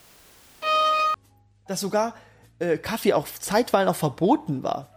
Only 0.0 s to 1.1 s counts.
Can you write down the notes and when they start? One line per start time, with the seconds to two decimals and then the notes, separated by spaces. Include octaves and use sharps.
0.64 D#5